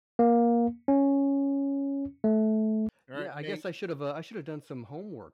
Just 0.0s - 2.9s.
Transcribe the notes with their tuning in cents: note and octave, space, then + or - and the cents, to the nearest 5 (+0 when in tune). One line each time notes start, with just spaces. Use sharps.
A#3 +15
C#4 +0
A3 -20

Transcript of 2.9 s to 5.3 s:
All right, yeah, I guess I should have. Uh, I should have done some homework.